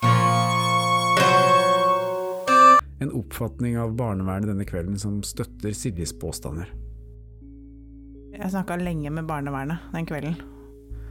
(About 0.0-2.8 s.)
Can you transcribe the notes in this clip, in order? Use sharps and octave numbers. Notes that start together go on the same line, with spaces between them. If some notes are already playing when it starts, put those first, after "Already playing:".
A#2 F3 C#6
F#3 C5
C4 D5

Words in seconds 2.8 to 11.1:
en oppfatning av barnevernet denne kvelden som støtter Siljes påstander. Jeg snakka lenge med barnevernet den kvelden,